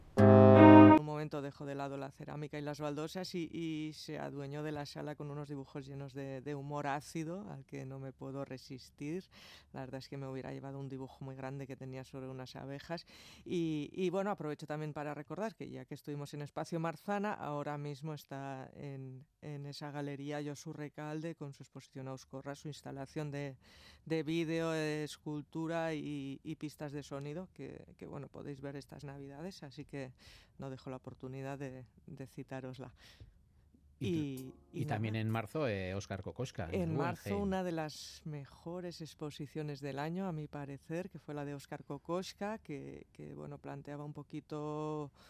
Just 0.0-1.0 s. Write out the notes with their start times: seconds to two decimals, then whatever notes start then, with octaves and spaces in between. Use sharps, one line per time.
0.18 G#2 C3
0.55 D#4